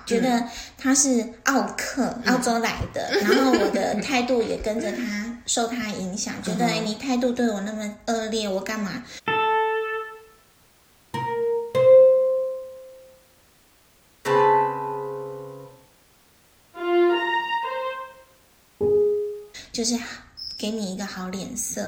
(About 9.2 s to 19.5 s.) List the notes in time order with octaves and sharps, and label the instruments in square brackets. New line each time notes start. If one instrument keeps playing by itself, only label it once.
[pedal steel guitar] A4
[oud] A#4
C5
[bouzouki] C#3 C4 B4 A5
[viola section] F4
A#5
C5
[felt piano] G#4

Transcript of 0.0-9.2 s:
觉得他是澳客，澳洲来的， 然后我的态度也跟着他受他影响，觉得你态度对我那么恶劣，我干嘛？